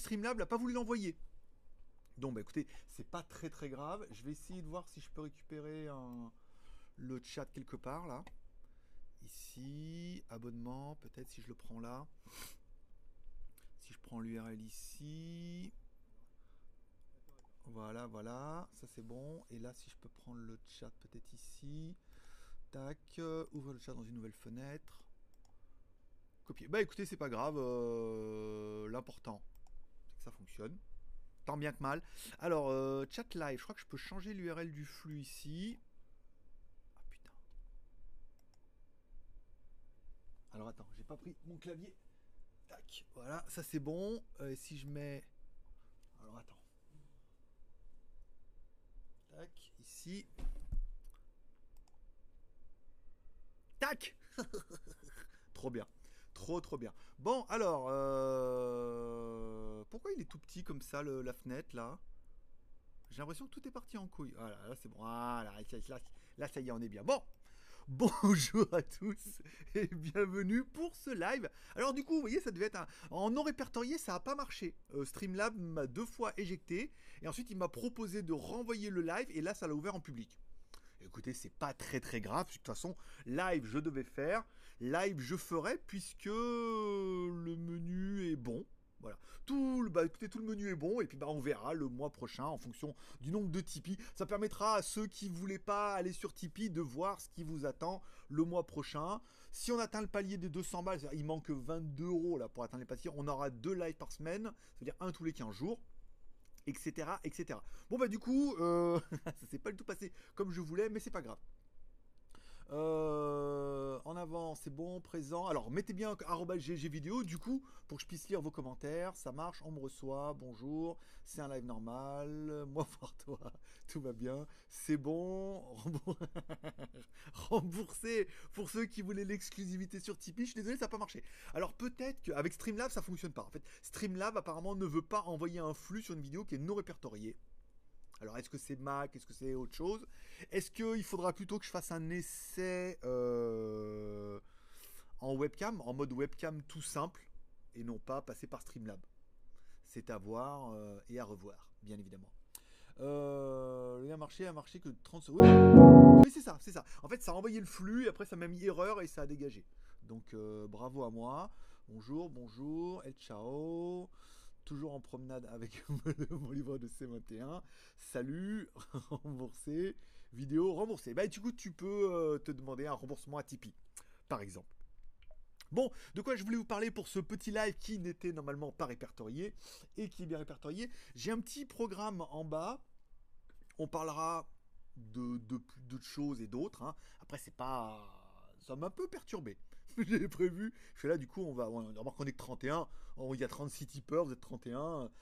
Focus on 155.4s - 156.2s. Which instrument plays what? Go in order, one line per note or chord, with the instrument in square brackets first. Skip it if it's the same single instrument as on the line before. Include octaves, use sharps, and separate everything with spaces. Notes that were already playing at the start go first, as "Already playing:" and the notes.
Already playing: [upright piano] F#1 F#4 A#4
E2 C#3 E3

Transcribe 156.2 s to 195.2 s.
Oui, c'est ça, c'est ça. En fait, ça a envoyé le flux, et après, ça m'a mis erreur et ça a dégagé. Donc, bravo à moi. Bonjour, bonjour, et ciao toujours en promenade avec mon livre de C21. Salut, remboursé, vidéo remboursée. Bah, du coup, tu peux euh, te demander un remboursement à Tipeee, par exemple. Bon, de quoi je voulais vous parler pour ce petit live qui n'était normalement pas répertorié et qui est bien répertorié. J'ai un petit programme en bas. On parlera de, de, choses et d'autres. Hein. Après, c'est pas. Ça m'a un peu perturbé. j'ai prévu. Je fais là, du coup, on va. On, qu'on est que 31. il y a 36 tipeurs, vous êtes 31.